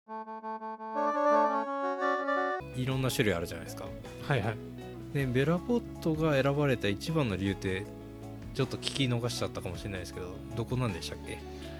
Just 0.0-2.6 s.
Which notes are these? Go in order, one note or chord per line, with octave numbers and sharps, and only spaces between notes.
A3
A3
A3
A3
A3
D4 C#5
D5
D4 C#5
D5
A3 C#5
C#4 D5
C#5
C#4
F#4
C#4 D5
C#4
D5
F#4